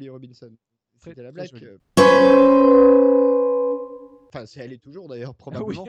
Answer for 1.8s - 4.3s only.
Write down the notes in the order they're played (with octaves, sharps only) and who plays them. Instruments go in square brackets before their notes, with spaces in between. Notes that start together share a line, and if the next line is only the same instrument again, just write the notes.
[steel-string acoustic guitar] C#4 B4 C5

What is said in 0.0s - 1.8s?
Holly Robinson. C'était la blague.